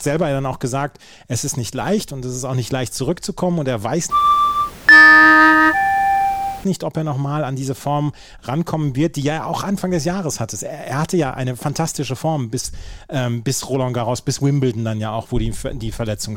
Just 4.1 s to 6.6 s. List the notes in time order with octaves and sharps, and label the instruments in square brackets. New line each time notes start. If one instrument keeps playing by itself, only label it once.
[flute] D6
[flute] D#4 [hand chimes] A6
[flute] G5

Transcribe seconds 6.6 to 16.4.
nicht, ob er nochmal an diese Form rankommen wird, die er auch Anfang des Jahres hatte. Er, er hatte ja eine fantastische Form bis, ähm, bis Roland Garros, bis Wimbledon dann ja auch, wo die, die Verletzung